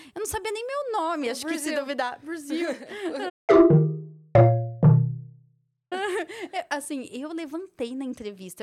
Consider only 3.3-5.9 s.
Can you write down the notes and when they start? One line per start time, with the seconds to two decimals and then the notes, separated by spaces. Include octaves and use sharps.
3.49 E4 F4 G4 G#4 E5
3.70 D#3
4.35 A#2 C#5 F5
4.83 B2 D#3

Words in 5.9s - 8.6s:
É, assim, eu levantei na entrevista.